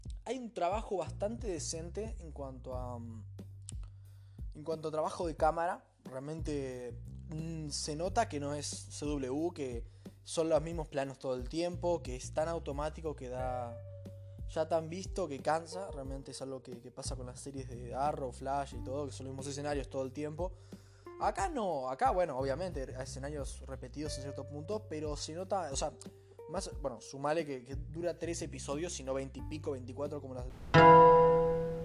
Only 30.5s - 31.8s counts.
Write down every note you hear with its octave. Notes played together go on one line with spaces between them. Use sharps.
E3 F5